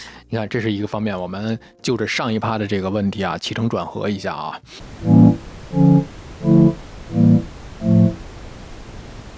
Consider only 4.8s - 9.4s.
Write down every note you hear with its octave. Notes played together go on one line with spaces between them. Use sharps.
A2 E3 G3 A#3 C#4
D3 F3 C#4
D3 F3 A3 E4
A2 E3 G3 A#3
A2 F3 A3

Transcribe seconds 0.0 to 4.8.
你看这是一个方面，我们就着上一趴的这个问题啊，起承转合一下啊。